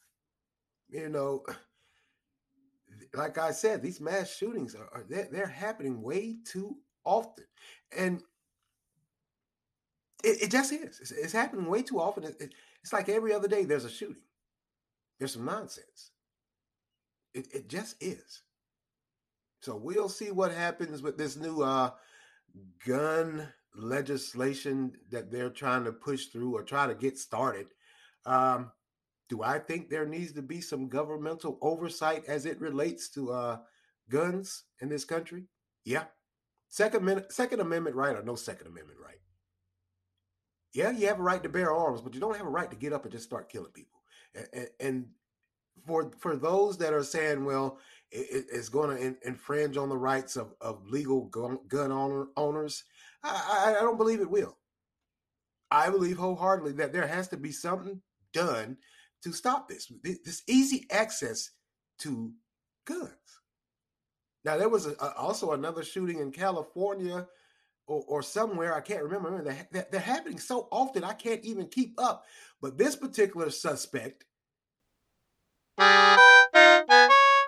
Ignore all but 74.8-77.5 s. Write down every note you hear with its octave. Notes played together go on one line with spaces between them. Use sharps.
G3 G#4
B4 G5
D#4 F4
B3 G#5
C#5